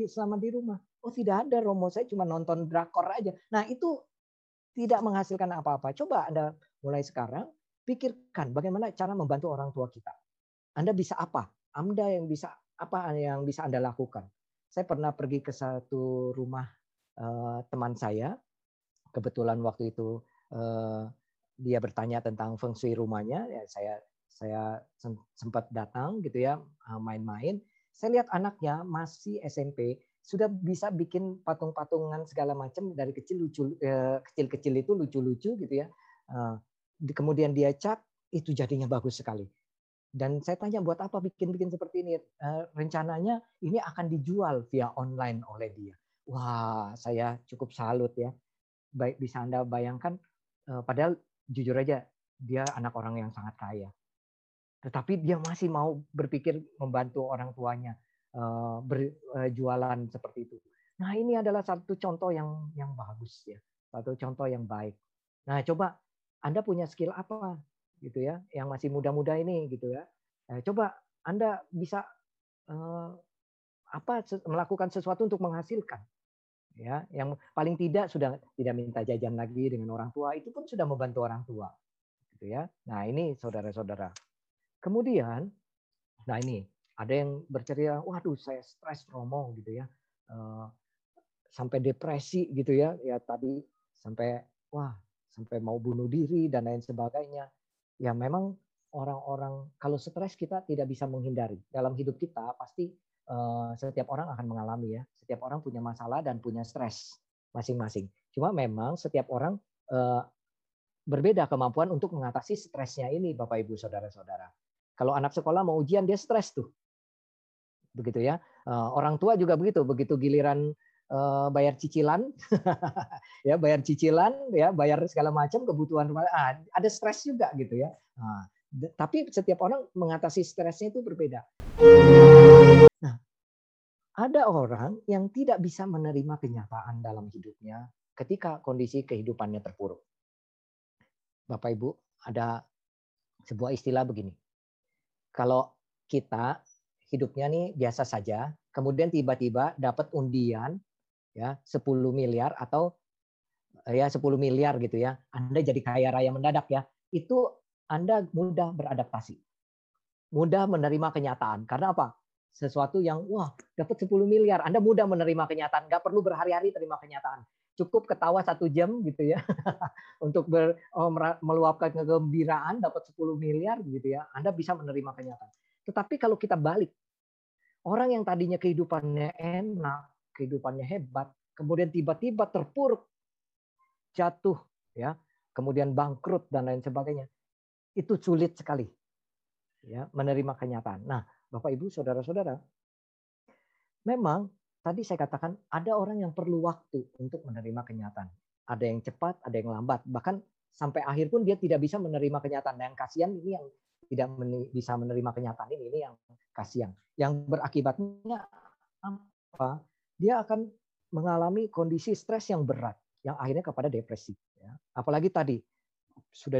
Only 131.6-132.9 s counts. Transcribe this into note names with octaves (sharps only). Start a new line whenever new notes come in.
F2 C#3 A#4